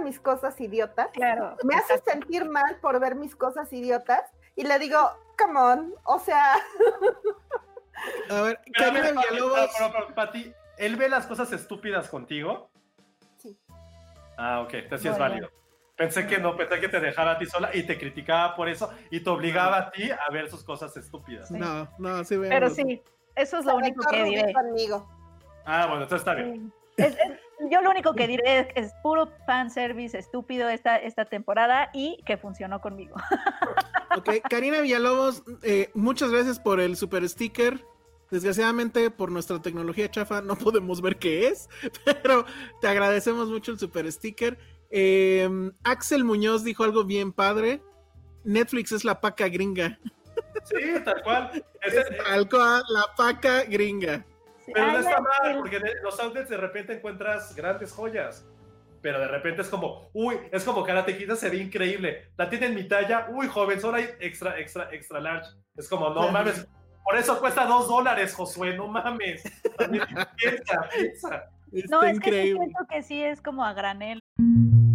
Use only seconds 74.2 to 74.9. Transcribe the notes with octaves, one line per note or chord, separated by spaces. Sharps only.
A#3
A#2
A#2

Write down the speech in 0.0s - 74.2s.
mis cosas idiotas. Claro. Me hace sentir mal por ver mis cosas idiotas y le digo, come on, o sea. A ver, pero, Villalobos. pero, pero, Pati, ¿él ve las cosas estúpidas contigo? Sí. Ah, ok, entonces sí es válido. Pensé que no, pensé que te dejara a ti sola y te criticaba por eso y te obligaba a ti a ver sus cosas estúpidas. No, no, sí veo. Pero sí, eso es lo único que diré. conmigo. Ah, bueno, entonces está bien. Es- es- yo lo único que diré es que es puro fanservice estúpido esta, esta temporada y que funcionó conmigo. Ok, Karina Villalobos, eh, muchas gracias por el super sticker. Desgraciadamente, por nuestra tecnología chafa, no podemos ver qué es, pero te agradecemos mucho el super sticker. Eh, Axel Muñoz dijo algo bien padre. Netflix es la paca gringa. Sí, tal cual. Es tal cual, la paca gringa. Pero no está mal, porque los outlets de repente encuentras grandes joyas. Pero de repente es como, uy, es como Karate Kid se ve increíble. La tienen mi talla, uy, joven, solo hay extra, extra, extra large. Es como, no mames, por eso cuesta dos dólares, Josué, no mames. También piensa, piensa. Está No, es que sí increíble. siento que sí es como a granel